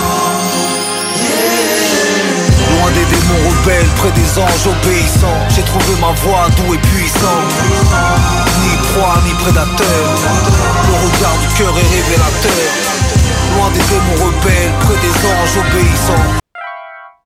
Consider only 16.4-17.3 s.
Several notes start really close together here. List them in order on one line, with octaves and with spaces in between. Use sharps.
F5 E5 G5 B5 C#6